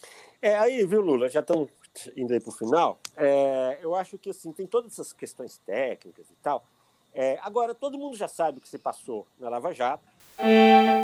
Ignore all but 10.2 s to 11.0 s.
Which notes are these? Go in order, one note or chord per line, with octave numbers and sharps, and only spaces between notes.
A3 G5